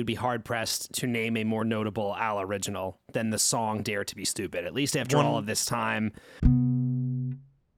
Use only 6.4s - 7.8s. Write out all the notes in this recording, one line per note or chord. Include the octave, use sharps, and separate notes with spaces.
C3 B3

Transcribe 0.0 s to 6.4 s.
would be hard pressed to name a more notable Al original than the song "Dare to Be Stupid." At least after all of this time,